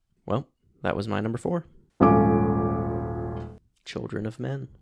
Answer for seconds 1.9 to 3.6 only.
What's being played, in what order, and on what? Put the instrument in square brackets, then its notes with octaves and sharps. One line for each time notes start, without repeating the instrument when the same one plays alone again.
[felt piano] D#1 G#1 F3 C#4 A4 D6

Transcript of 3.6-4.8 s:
Children of Men.